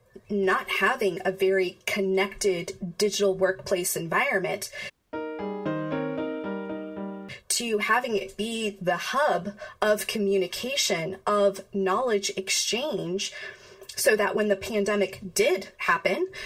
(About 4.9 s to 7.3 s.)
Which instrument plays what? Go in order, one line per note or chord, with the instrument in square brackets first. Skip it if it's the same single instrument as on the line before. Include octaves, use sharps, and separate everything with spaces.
[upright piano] D#4 [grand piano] A#4
[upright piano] G3 [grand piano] G#4
[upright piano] D#3 [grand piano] C5 D#5
[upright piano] C4 [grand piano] A#4 C#5
[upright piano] D#4 [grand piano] A#4
[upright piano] G3 [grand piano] A#4
[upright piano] D#4
G3